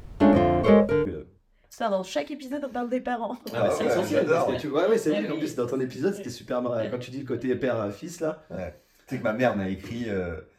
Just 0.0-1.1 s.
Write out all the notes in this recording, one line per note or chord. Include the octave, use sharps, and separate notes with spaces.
G#3 A3 C#4 D4 F4
F2 D3 F4
G#3 G4 A4 A#4 C5 C#5
D3 A#4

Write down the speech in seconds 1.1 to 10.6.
il- Ça, dans chaque épisode, on parle des parents. Ah, bah, c'est ouais, essentiel. j'adore, parce que tu- Ouais, ouais, c'est Ah vrai. En oui. plus, dans ton épisode, c'était super marrant. Quand tu dis le côté père-fils, là. Tu sais que ma mère m'a écrit euh,